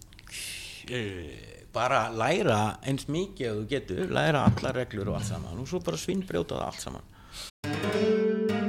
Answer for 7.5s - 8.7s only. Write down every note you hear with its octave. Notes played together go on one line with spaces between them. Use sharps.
D3
D#3 F3
F#3 G#3
G3 A3
G#3 A#3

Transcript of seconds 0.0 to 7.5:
Uh, bara læra eins mikið að þú getur, læra alla reglur og allt saman og svo bara svinnbrjóta það allt saman.